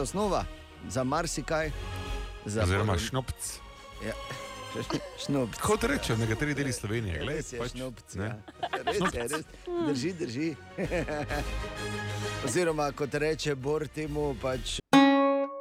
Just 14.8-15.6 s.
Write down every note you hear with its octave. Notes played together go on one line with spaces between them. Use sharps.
C#4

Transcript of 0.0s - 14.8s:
osnova za marsikaj. Za Oziroma šnopc. Ja, šnops. Kot rečejo nekateri deli Slovenije. Glej, Res je pač, šnopc. ne. Ja. Res je, res. Drži, drži. Oziroma, kot reče Bor temu, pač